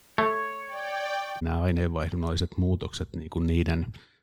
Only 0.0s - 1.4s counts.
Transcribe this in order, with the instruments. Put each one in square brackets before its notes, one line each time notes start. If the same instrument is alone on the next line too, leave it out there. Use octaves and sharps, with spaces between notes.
[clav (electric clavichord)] A3 [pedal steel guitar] C#5
[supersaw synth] D5 G5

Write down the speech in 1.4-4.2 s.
nämä aineenvaihdunnalliset muutokset, niin kuin niiden